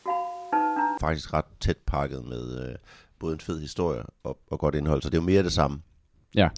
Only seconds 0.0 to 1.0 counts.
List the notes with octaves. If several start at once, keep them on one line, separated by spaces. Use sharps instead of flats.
F#4 F5 B5
D#4 B4 A5
D4 A#5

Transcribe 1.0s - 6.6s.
faktisk ret tæt pakket med øh, både en fed historie og, og godt indhold, så det er jo mere det samme. Ja.